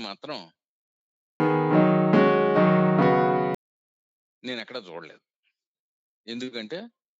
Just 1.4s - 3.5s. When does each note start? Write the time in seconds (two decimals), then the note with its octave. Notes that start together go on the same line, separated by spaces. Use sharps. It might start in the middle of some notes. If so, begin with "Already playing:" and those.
Already playing: D#3 B3 G#4
1.70 D#3 F#3 D#4
2.13 G#3 C#4 F#4
2.55 D#3 F#3 D#4 F#4
2.98 C#3 B3 F#4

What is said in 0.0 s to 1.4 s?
మాత్రం